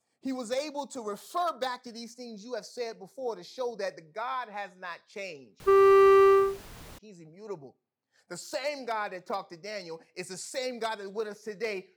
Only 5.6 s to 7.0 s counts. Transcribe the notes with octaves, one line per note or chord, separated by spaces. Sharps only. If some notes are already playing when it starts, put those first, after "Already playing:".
G4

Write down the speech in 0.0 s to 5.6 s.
he was able to refer back to these things you have said before to show that the God has not changed.